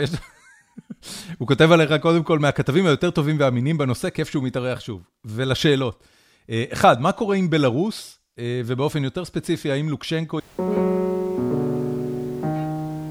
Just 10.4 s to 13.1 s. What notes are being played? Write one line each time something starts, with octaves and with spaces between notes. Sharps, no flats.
F#3
G#3
F#3
B2
D3
D#3